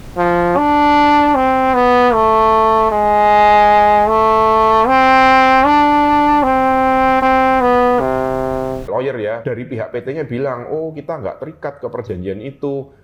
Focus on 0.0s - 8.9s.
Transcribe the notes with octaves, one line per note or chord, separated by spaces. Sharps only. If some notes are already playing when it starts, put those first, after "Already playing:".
F3
D4
C4
B3
A3
G#3
A3
C4
D4
C4
C4
B3
C3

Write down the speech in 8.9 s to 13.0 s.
lawyer ya. Dari pihak PT-nya bilang, oh kita nggak terikat ke perjanjian itu